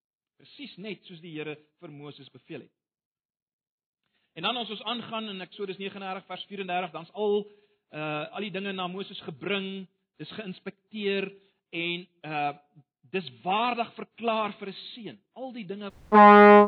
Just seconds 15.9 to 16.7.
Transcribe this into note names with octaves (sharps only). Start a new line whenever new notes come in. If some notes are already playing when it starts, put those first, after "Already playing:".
G#3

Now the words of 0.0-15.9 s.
Presies net soos die Here vir Moses beveel het. En dan as ons aangaan in Eksodus 39 vers 34, dan's al uh al die dinge na Moses gebring, dis geïnspekteer en uh dis waardig verklaar vir 'n seun. Al die dinge